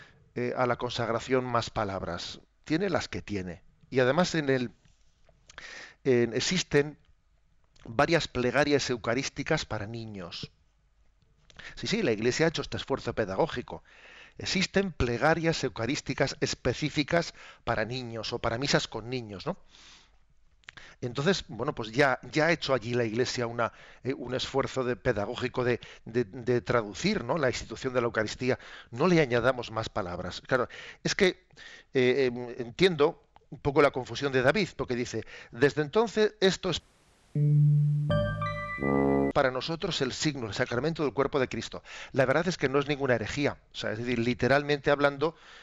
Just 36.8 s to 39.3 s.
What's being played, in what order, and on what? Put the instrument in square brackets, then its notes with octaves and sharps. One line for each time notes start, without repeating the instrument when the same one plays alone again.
[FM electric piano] D3
G#1 D5 G6
D6 B6
[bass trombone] C#2